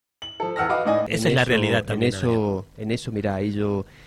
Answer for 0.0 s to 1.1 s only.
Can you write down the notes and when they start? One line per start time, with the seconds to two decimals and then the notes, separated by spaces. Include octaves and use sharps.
0.22 F#7
0.40 F3 A4
0.56 E2 F#5 E6 F6 A#6
0.69 F#4 B4 D#5 F5 D6
0.85 A2 D#4 D5 D#5 G#5